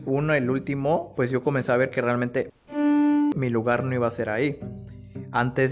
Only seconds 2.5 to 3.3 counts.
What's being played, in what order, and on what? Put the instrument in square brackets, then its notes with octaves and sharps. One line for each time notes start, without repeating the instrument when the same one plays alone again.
[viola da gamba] D4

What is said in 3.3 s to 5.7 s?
mi lugar no iba a ser ahí. Antes